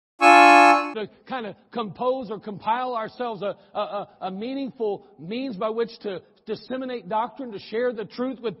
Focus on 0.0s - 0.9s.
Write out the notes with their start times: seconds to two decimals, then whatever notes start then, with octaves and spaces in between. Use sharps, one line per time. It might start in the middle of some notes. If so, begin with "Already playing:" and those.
0.21 D4 F4 G#5 C#6 E6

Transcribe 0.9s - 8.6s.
to kind of compose or compile ourselves a, a, a, meaningful means by which to disseminate doctrine, to share the truth with